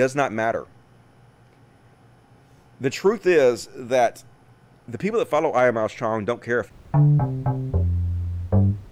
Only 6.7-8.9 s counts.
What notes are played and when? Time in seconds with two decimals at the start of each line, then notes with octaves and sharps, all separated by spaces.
6.94 D3
7.19 C3
7.46 C3
7.74 F2
8.52 G2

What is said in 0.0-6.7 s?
does not matter. The truth is that the people that follow Ian Miles Cheong don't care if